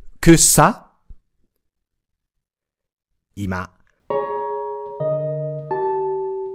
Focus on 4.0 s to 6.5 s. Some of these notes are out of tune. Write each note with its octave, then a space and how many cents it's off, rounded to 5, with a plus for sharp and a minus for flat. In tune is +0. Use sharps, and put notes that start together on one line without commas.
G#4 +0 C#5 +15 A#5 +25
D3 +0 A#4 +0 D#5 +0
G4 -35 A5 -5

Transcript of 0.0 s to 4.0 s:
くっさ今、